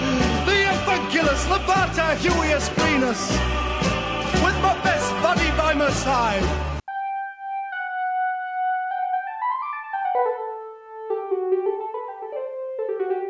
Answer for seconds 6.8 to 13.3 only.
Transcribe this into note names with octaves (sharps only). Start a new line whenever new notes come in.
G5
F#5
G5
F#5
G5
A5
B5
C6
D6
A5
A5
G5
F#5
B4
A4
G4
F#4
G4
A4
A4
B4
G4
A4
D5
C5
A4
G4
F#4
G4